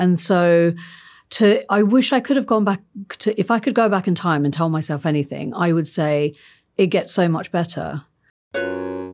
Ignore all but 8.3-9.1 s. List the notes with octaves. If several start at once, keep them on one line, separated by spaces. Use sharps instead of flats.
F#2 F4 B4 C#5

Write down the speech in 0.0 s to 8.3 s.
And so to, I wish I could have gone back to, if I could go back in time and tell myself anything, I would say, it gets so much better.